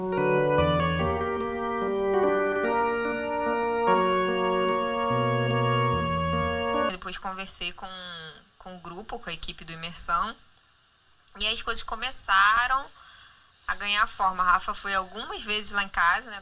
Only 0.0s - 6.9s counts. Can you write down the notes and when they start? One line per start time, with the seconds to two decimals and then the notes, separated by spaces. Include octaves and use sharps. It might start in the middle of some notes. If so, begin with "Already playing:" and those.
Already playing: F#3
0.12 A#4
0.17 D3 B4
0.58 E2 D5
0.80 C#5
0.99 A#3 G4
1.21 G4
1.41 A#3
1.82 G3
2.14 F#4
2.23 D4 G4
2.56 G4
2.63 A#3 A#4
3.05 D4
3.46 A#3
3.87 F#3 C#5
4.28 A#3
4.69 A#3
5.10 B2
5.51 A#3
5.92 E2
6.33 A#3
6.74 D4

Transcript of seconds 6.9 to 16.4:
Depois conversei com, com o grupo, com a equipe do Imersão. E as coisas começaram a ganhar forma. A Rafa foi algumas vezes lá em casa, né?